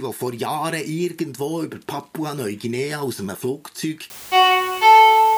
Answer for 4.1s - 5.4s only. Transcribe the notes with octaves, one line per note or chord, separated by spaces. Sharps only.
F#4
A4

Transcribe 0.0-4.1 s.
die vor Jahren irgendwo über Papua-Neuguinea aus einem Flugzeug